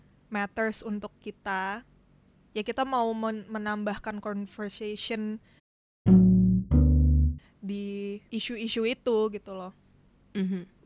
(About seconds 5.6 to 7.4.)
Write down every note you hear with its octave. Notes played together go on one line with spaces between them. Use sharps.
A1 F#3
D2 B3